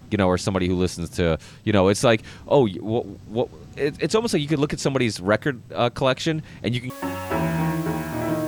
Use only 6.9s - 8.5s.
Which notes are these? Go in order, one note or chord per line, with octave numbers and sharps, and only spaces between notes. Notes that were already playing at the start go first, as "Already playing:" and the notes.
Already playing: C#4 C#5
F#2
D#2 E3 E4
D#3
D#2
A#2 D#4
E4
D#3 D#4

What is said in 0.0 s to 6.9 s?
you know, or somebody who listens to, you know, it's like, oh, what, what it, it's almost like you could look at somebody's record uh, collection and you can